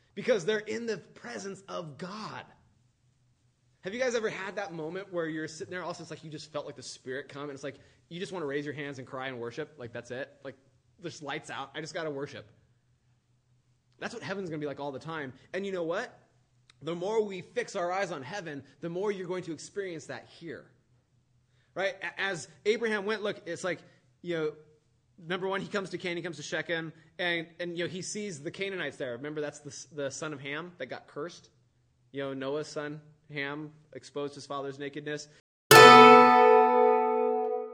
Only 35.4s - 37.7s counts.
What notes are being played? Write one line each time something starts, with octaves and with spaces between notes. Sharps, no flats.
B3 A4